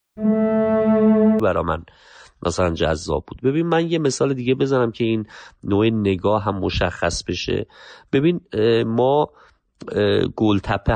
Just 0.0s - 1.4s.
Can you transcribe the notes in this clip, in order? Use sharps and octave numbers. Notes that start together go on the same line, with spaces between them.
A3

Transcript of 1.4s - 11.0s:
برا من. مثلا جذاب بود. ببین من یه مثال دیگه بزنم که این نوع نگاه هم مشخص بشه. ببین ما گلتپه